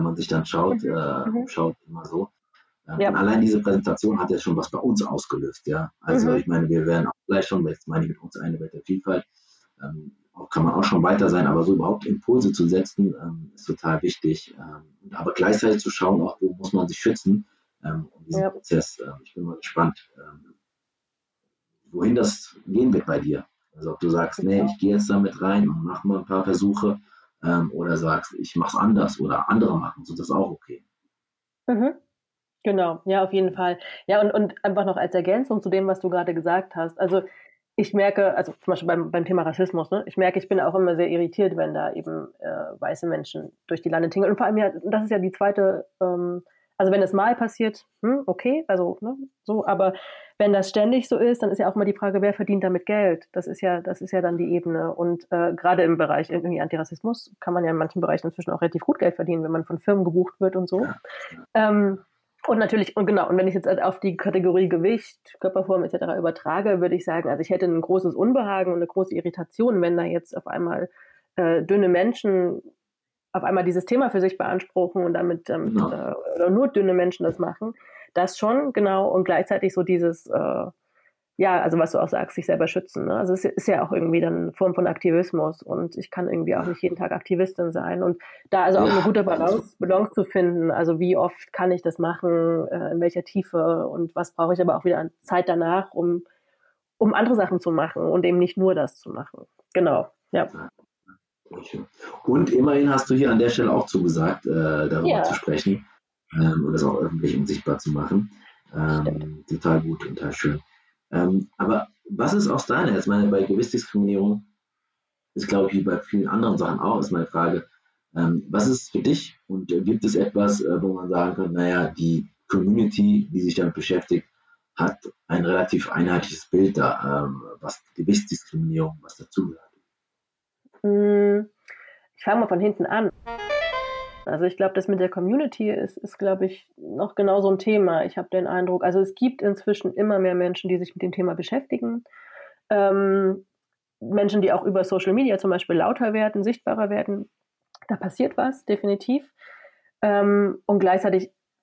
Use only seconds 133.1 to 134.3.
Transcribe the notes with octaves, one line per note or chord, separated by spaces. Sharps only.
A#3
G#4
D5
E5
C5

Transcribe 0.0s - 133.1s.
man sich dann schaut, mhm. äh, mhm. schaut immer so. Ähm, ja. allein diese Präsentation hat ja schon was bei uns ausgelöst, ja. Also mhm. ich meine, wir werden auch gleich schon, jetzt meine ich mit uns eine Welt der Vielfalt, ähm, kann man auch schon weiter sein, aber so überhaupt Impulse zu setzen, ähm, ist total wichtig. Ähm, aber gleichzeitig zu schauen, auch wo muss man sich schützen, ähm, um diesen ja. Prozess. Ähm, ich bin mal gespannt, ähm, wohin das gehen wird bei dir. Also ob du sagst, nee, ich gehe jetzt damit rein und mach mal ein paar Versuche ähm, oder sagst, ich mach's anders oder andere machen, so das ist auch okay. Mhm. Genau, ja, auf jeden Fall. Ja, und, und einfach noch als Ergänzung zu dem, was du gerade gesagt hast. Also ich merke, also zum Beispiel beim, beim Thema Rassismus, ne, ich merke, ich bin auch immer sehr irritiert, wenn da eben äh, weiße Menschen durch die Lande tingeln. Und vor allem ja, das ist ja die zweite, ähm, also wenn es mal passiert, hm, okay, also ne, so, aber wenn das ständig so ist, dann ist ja auch mal die Frage, wer verdient damit Geld? Das ist ja, das ist ja dann die Ebene. Und äh, gerade im Bereich irgendwie Antirassismus kann man ja in manchen Bereichen inzwischen auch relativ gut Geld verdienen, wenn man von Firmen gebucht wird und so. Ähm, und natürlich, und genau, und wenn ich jetzt auf die Kategorie Gewicht, Körperform etc. übertrage, würde ich sagen, also ich hätte ein großes Unbehagen und eine große Irritation, wenn da jetzt auf einmal äh, dünne Menschen auf einmal dieses Thema für sich beanspruchen und damit, damit genau. äh, oder nur dünne Menschen das machen. Das schon, genau, und gleichzeitig so dieses, äh, ja, also was du auch sagst, sich selber schützen. Ne? Also es ist ja auch irgendwie dann eine Form von Aktivismus und ich kann irgendwie auch nicht jeden Tag Aktivistin sein und da also auch ja. eine gute Balance, Balance zu finden. Also wie oft kann ich das machen, äh, in welcher Tiefe und was brauche ich aber auch wieder an Zeit danach, um, um andere Sachen zu machen und eben nicht nur das zu machen. Genau, ja. Und immerhin hast du hier an der Stelle auch zugesagt, äh, darüber ja. zu sprechen ähm, und das auch öffentlich und sichtbar zu machen. Ähm, total gut und total schön. Ähm, aber was ist aus deiner, jetzt meine, bei Gewissdiskriminierung, ist glaube ich wie bei vielen anderen Sachen auch, ist meine Frage, ähm, was ist für dich und gibt es etwas, äh, wo man sagen kann, naja, die Community, die sich damit beschäftigt, hat ein relativ einheitliches Bild da, ähm, was Gewichtsdiskriminierung, was dazugehört? Hm, ich fange mal von hinten an.